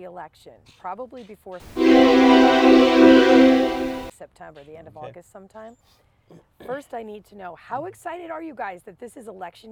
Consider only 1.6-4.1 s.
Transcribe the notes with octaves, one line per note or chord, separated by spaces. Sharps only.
C4 E4 F#4 G4 B4 C5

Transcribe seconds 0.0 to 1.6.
election, probably before